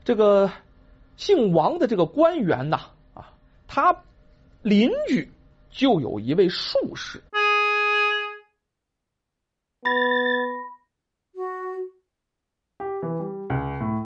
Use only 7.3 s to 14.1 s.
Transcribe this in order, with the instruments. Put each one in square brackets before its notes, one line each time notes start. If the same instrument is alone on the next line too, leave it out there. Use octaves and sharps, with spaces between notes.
[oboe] G#4
[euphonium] B3 [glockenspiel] B5 A#6 [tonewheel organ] A6
[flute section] F#4
[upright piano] G4
E3
G3
C#2
A2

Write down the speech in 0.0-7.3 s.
这个姓王的这个官员呐，啊，他邻居就有一位术士。